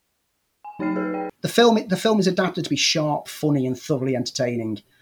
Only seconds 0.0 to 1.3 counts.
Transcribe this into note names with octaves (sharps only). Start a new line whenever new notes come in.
G#5
F#3 D#4 C#5 G5 F6 C7
G#4 B4 C#5
D5 G5